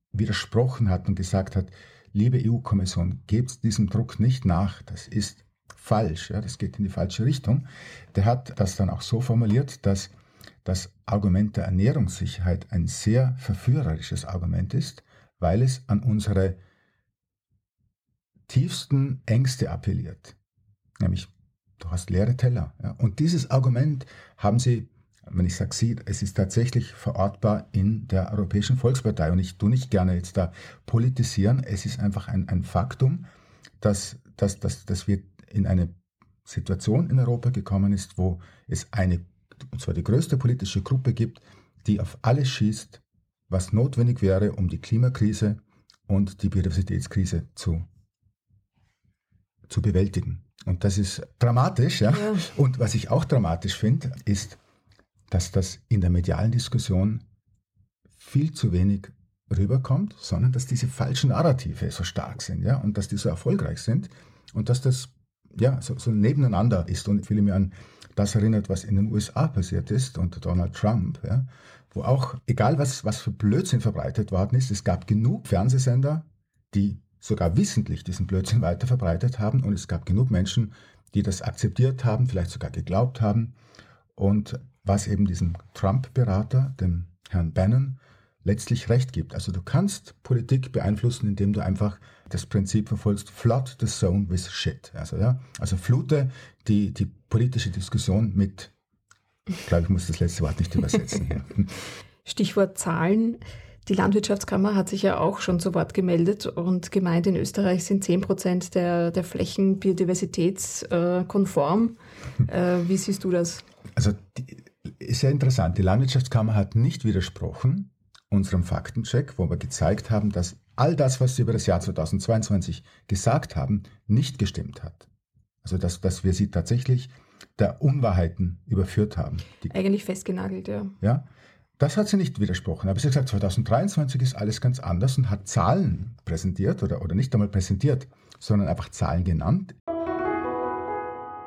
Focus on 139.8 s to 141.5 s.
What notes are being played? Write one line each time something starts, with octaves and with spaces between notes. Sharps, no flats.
E4
F#4
F#4
G#4
B4
B4
G#4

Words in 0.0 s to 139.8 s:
widersprochen hat und gesagt hat, liebe EU-Kommission, gebt diesem Druck nicht nach, das ist falsch, ja, das geht in die falsche Richtung. Der hat das dann auch so formuliert, dass das Argument der Ernährungssicherheit ein sehr verführerisches Argument ist, weil es an unsere tiefsten Ängste appelliert. Nämlich du hast leere Teller. Ja. Und dieses Argument haben sie, wenn ich sage sie, es ist tatsächlich verortbar in der Europäischen Volkspartei. Und ich tue nicht gerne jetzt da politisieren. Es ist einfach ein, ein Faktum, dass, dass, dass, dass wir in eine Situation in Europa gekommen ist, wo es eine, und zwar die größte politische Gruppe gibt, die auf alles schießt, was notwendig wäre, um die Klimakrise und die Biodiversitätskrise zu, zu bewältigen. Und das ist dramatisch, ja. ja. Und was ich auch dramatisch finde, ist, dass das in der medialen Diskussion viel zu wenig rüberkommt, sondern dass diese falschen Narrative so stark sind, ja, und dass die so erfolgreich sind und dass das ja, so, so nebeneinander ist. Und viele mir an das erinnert, was in den USA passiert ist unter Donald Trump, ja, wo auch, egal was, was für Blödsinn verbreitet worden ist, es gab genug Fernsehsender, die sogar wissentlich diesen Blödsinn weiter verbreitet haben und es gab genug Menschen, die das akzeptiert haben, vielleicht sogar geglaubt haben. Und was eben diesem Trump-Berater, dem Herrn Bannon, letztlich recht gibt. Also du kannst Politik beeinflussen, indem du einfach das Prinzip verfolgst, flood the zone with shit. Also, ja, also flute die, die politische Diskussion mit, ich glaube, ich muss das letzte Wort nicht übersetzen. Stichwort Zahlen. Die Landwirtschaftskammer hat sich ja auch schon zu Wort gemeldet und gemeint, in Österreich sind 10 Prozent der, der Flächen biodiversitätskonform. Äh, wie siehst du das? Also die, ist ja interessant. Die Landwirtschaftskammer hat nicht widersprochen unserem Faktencheck, wo wir gezeigt haben, dass all das, was sie über das Jahr 2022 gesagt haben, nicht gestimmt hat. Also dass, dass wir sie tatsächlich der Unwahrheiten überführt haben. Eigentlich festgenagelt, ja. Ja, das hat sie nicht widersprochen. Aber sie hat gesagt, 2023 ist alles ganz anders und hat Zahlen präsentiert oder, oder nicht einmal präsentiert, sondern einfach Zahlen genannt